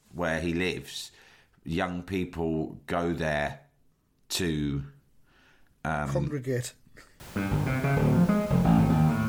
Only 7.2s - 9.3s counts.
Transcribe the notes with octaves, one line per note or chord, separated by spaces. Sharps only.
G2
G1
C3
C#3
D1
F3
G#3
F1
A1
G#1
D#2
A2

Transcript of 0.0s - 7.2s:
where he lives, young people go there to. Um, Congregate.